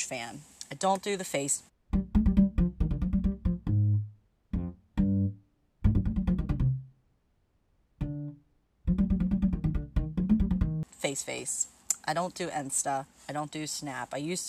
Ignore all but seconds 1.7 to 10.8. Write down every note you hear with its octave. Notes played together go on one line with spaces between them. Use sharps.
G3
G#3
G3
G3
F3
D#3
D3
F3
G3
G3
F3
G#2
F2
G2
G#2
G2
G#2
G3
F3
D#3
D3
C3
D3
F3
G3
G3
F3
G3
G3
D#3
D#3
D3
D#3
F3
G#3
G3
F3
D#3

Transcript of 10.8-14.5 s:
face face. I don't do Insta. I don't do Snap. I used